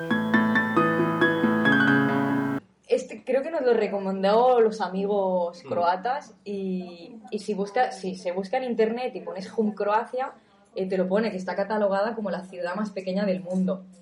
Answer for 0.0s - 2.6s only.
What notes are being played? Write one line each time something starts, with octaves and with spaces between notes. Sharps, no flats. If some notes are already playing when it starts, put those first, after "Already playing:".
Already playing: E3 G6
A2 G#6
A2 A6
A2 A6
E3 D#6
E3
E3 G#6
A2
C#3 G#6
G6
F#6
C#3 G6
C#3
C#3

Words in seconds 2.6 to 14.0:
este creo que nos lo recomendó los amigos Mm. croatas y, y si busca, si se busca en internet y pones Hum Croacia, eh, te lo pone que está catalogada como la ciudad más pequeña del mundo.